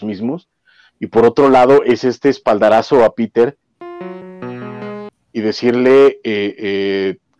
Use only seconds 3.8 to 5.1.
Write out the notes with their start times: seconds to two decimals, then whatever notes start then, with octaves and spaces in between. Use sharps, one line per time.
3.81 F4
4.01 F#3
4.22 F#3
4.42 B2
4.62 G#3
4.82 G#3